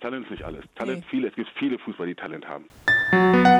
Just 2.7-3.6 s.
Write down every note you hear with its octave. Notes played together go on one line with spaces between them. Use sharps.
A6
F#3
B3
F#5